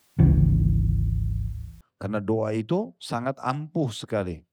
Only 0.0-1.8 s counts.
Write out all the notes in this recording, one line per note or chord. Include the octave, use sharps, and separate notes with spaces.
G#1 D2 C#3 E3